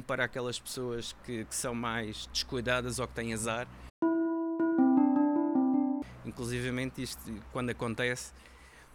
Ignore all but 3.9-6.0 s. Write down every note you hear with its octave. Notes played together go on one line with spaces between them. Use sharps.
E4
E4
C4
D4
D4
E4
C4
D4